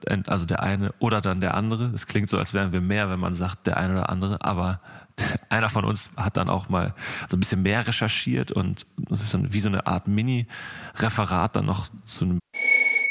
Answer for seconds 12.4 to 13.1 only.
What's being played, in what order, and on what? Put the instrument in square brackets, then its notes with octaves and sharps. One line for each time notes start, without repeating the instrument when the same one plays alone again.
[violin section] C#7